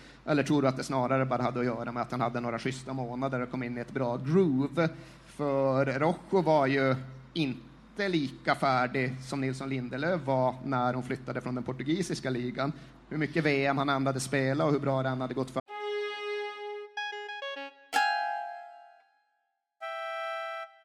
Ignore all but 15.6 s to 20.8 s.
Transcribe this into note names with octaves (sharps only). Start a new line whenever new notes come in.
G#4
G#5
G#4
G#5
C#5
C#4
E5 F5 G5 G#5
E5 G5